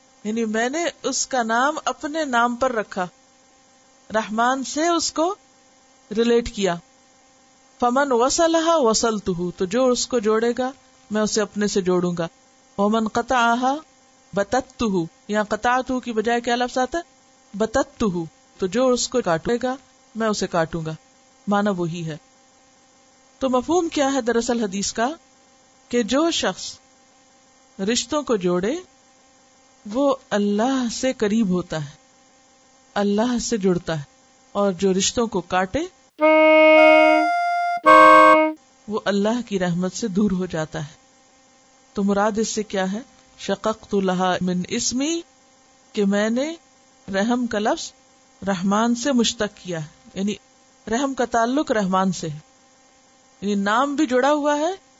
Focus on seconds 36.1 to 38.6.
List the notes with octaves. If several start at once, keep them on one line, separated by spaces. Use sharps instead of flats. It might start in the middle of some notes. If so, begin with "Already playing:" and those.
D#4
F5
D#4 C5 C#6